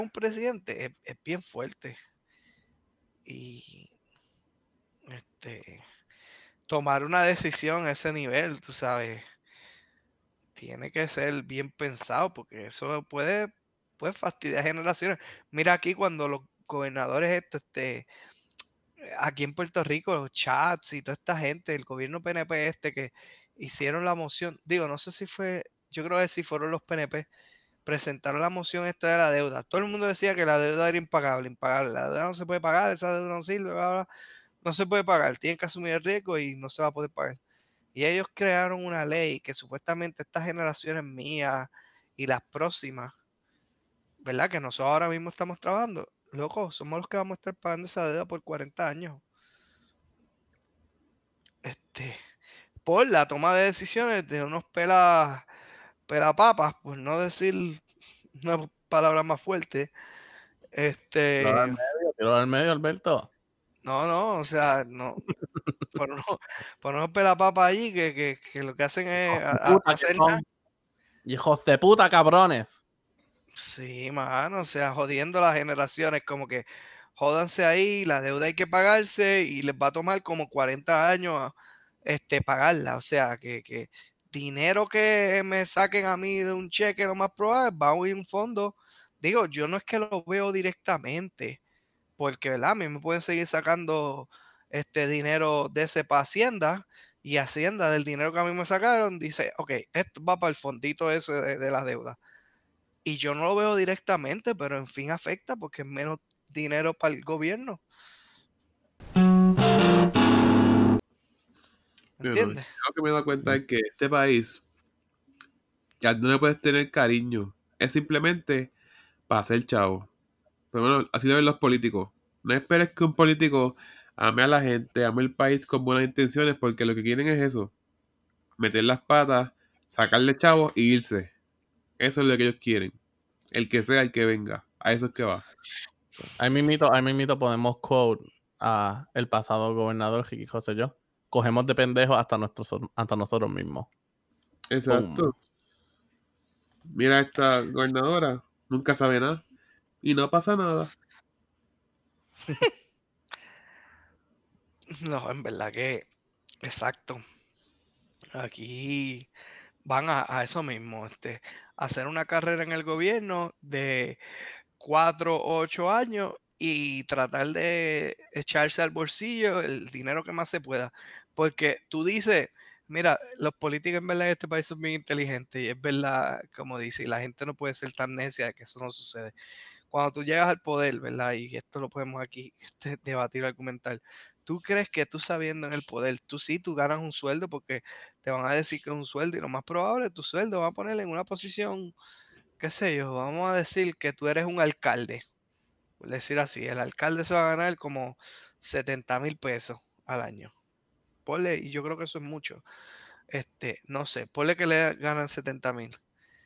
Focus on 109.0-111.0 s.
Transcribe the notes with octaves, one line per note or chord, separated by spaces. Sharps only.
F#3
C3 G3 A4 F5
F3 G3 F4 A#4 D5 F5
G#2 G#3 B3 C#4 E4 G#4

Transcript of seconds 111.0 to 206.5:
¿Entiendes? Lo que me he dado cuenta es que este país ya no le puedes tener cariño. Es simplemente para ser chavo. Pero bueno, así lo ven los políticos. No esperes que un político ame a la gente, ame el país con buenas intenciones, porque lo que quieren es eso. Meter las patas, sacarle chavos y irse. Eso es lo que ellos quieren. El que sea, el que venga. A eso es que va. Ahí mismito, ahí mismito podemos quote a el pasado gobernador José yo. Cogemos de pendejos hasta, nuestros, hasta nosotros mismos. Exacto. Mira, esta gobernadora nunca sabe nada. Y no pasa nada. No, en verdad que, exacto. Aquí van a, eso mismo, este, hacer una carrera en el gobierno de cuatro o ocho años y tratar de echarse al bolsillo el dinero que más se pueda. Porque tú dices, mira, los políticos en verdad en este país son bien inteligentes y es verdad, como dice, y la gente no puede ser tan necia de que eso no sucede. Cuando tú llegas al poder, ¿verdad? Y esto lo podemos aquí debatir, argumentar. Tú crees que tú sabiendo en el poder, tú sí, tú ganas un sueldo porque te van a decir que es un sueldo y lo más probable, tu sueldo va a poner en una posición, qué sé yo, vamos a decir que tú eres un alcalde. Por decir así, el alcalde se va a ganar como 70 mil pesos al año. Y yo creo que eso es mucho. Este, no sé, ponle que le ganan 70 mil.